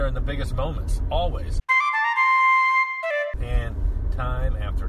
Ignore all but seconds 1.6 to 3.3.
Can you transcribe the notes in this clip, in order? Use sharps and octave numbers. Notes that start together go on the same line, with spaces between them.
C6
D6
A5
A#5
C6
E5
D5